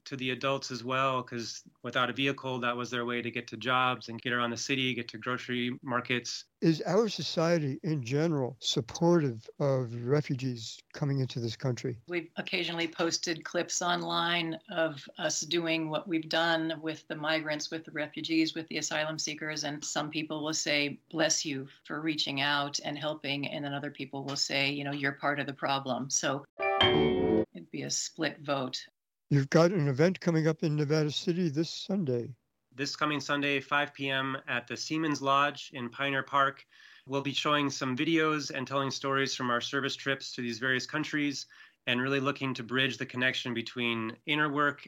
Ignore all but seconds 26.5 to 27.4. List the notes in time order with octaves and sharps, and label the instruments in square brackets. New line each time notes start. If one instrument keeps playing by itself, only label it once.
[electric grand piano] G4 G5 D7 [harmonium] D5 E5
[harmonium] D3 [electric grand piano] F#4 C7 C#7 [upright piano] G7
[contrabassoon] D#2
[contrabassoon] D#1 [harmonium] F2 G#2
[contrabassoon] A2